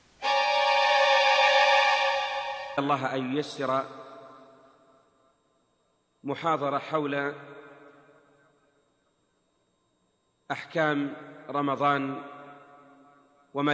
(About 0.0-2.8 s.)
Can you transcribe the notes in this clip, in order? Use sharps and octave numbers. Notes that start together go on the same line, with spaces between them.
C#5 D5 G5 G#5 A#5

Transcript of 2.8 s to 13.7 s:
الله أن ييسر محاضرة حول أحكام رمضان وما